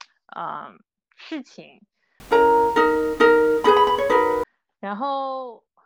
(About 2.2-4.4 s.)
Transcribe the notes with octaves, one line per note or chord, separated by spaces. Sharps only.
C#4 E4 A#4 A#5
D#4 A#4
D#4 A#4
D#4 G#4 B4 B5
B5
B5
C#5
D#4 F#4 A#4 B4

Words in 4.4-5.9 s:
然后